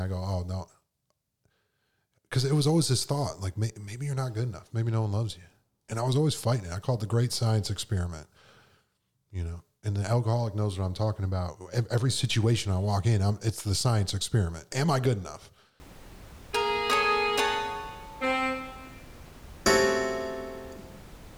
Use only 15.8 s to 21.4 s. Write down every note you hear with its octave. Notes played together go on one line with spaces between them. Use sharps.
A#3 G#4 A#4
A4 C#5 D#6
C#5 F#5 A5
C4
A3 C4 C#4 F#4 G4 E5